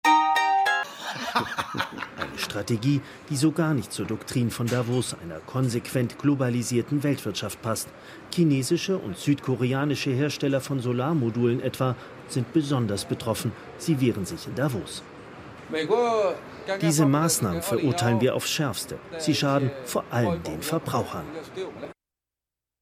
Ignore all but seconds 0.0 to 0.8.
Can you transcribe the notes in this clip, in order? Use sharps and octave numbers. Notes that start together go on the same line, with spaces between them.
D#4 G5 A#5
G4 G5 A#5
C4 F5 G#5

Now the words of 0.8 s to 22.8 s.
Eine Strategie, die so gar nicht zur Doktrin von Davos, einer konsequent globalisierten Weltwirtschaft passt. Chinesische und südkoreanische Hersteller von Solarmodulen etwa sind besonders betroffen. Sie wehren sich in Davos. Diese Maßnahmen verurteilen wir aufs Schärfste. Sie schaden vor allem den Verbrauchern.